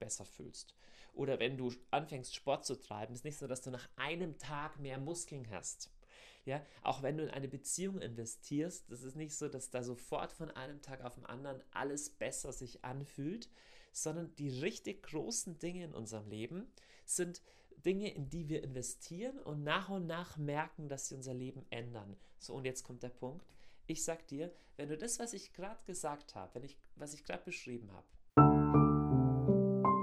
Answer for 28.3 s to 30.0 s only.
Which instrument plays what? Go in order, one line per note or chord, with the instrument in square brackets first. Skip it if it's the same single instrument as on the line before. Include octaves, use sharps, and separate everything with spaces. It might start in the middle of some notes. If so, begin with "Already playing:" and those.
[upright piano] D2 E6
D2 D6
C3
G3
C6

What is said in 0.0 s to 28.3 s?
besser fühlst. Oder wenn du anfängst, Sport zu treiben, ist nicht so, dass du nach einem Tag mehr Muskeln hast. Ja, auch wenn du in eine Beziehung investierst, das ist nicht so, dass da sofort von einem Tag auf den anderen alles besser sich anfühlt, sondern die richtig großen Dinge in unserem Leben sind Dinge, in die wir investieren und nach und nach merken, dass sie unser Leben ändern. So, und jetzt kommt der Punkt. Ich sag dir, wenn du das, was ich gerade gesagt habe, wenn ich, was ich gerade beschrieben habe,